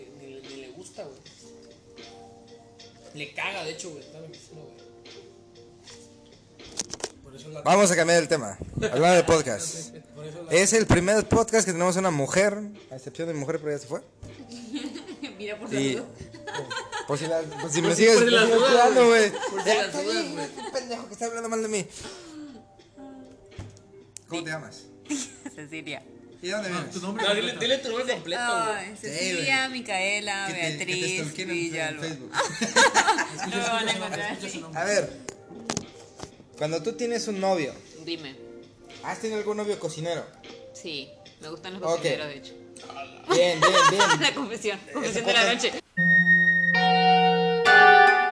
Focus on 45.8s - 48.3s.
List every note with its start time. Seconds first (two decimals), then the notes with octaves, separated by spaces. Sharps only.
45.97 F3 A#6
46.75 A#4 F#5
47.65 G4 G#4 D5 F#5 A6
48.07 D#6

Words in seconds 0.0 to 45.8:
Ni, ni- ni le gusta, güey. Le caga, de hecho, güey. Está cocina, güey. Por eso la- Vamos a cambiar el tema, hablando de podcast. la- Es el primer podcast que tenemos una mujer, a excepción de mi mujer, pero ya se fue. Mira por salud. por si, la- por si me Por si- sigues por si las me dudas, güey. Por si las dudas, güey. este pendejo que está hablando mal de mí. ¿Cómo te llamas? Cecilia. ¿Y de dónde Ah, vienes? tu nombre No, dile, tu nombre completo. Ay, Cecilia, Micaela, Que te- que te Beatriz, stalkeen en- en Villalba. Facebook. No me van a encontrar así. A ver, cuando tú tienes un novio, Dime. ¿has tenido algún novio cocinero? Sí, me gustan los Ok. cocineros, de hecho. Bien, bien, bien. La confesión. Este Confesión de la noche.